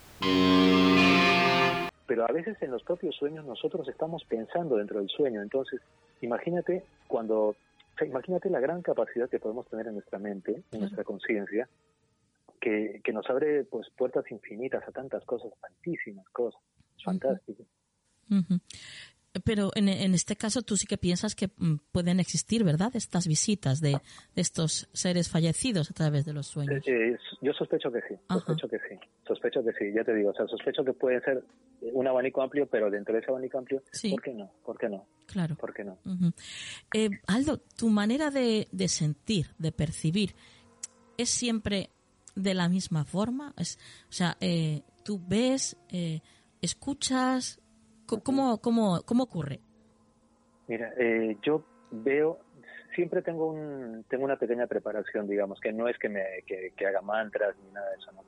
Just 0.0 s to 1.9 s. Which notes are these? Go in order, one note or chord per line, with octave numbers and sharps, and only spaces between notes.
F#2 C3
F3 F4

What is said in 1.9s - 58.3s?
pero a veces en los propios sueños nosotros estamos pensando dentro del sueño. Entonces, imagínate cuando, imagínate la gran capacidad que podemos tener en nuestra mente, en nuestra conciencia, que, que, nos abre pues puertas infinitas a tantas cosas, tantísimas cosas. Es fantástico. Pero en, este caso tú sí que piensas que mm, pueden existir, ¿verdad? Estas visitas de, estos seres fallecidos a través de los sueños. Eh, yo sospecho que sí, sospecho que sí, sospecho que sí, ya te digo, o sea, sospecho que puede ser un abanico amplio, pero dentro de ese abanico amplio, ¿por qué no? ¿Por qué no? Claro. ¿Por qué no? Eh, Aldo, tu manera de, sentir, de percibir, ¿es siempre de la misma forma? Es, o sea, eh, tú ves, escuchas, ¿Cómo, cómo, cómo ocurre? Mira, eh, yo veo, siempre tengo un, tengo una pequeña preparación, digamos, que no es que me que, haga mantras ni nada de eso, ¿no?